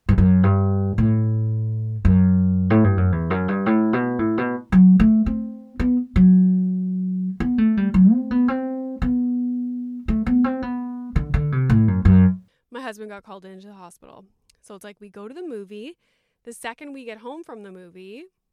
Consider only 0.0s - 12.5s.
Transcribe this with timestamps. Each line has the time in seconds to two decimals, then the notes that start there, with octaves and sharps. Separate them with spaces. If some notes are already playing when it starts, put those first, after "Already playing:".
0.09 G2
0.18 F#2
0.43 G2
0.98 A2
2.05 F#2
2.70 A2
2.84 G2
2.97 F#2
3.12 E2
3.30 F#2
3.48 G2
3.66 A2
3.93 B2
4.19 A2
4.38 B2
4.72 F#3
5.00 A3
5.26 C4
5.79 B3
6.16 F#3
7.40 B3
7.58 A3
7.77 G3
7.94 F#3
8.12 C4
8.31 B3
8.48 C4
9.02 B3
10.08 A3
10.26 B3
10.44 C4
10.62 B3
11.16 D3
11.34 D3
11.52 C3
11.70 A2
11.88 F#2
12.05 F#2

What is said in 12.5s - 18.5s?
My husband got called into the hospital. So it's like we go to the movie. The second we get home from the movie,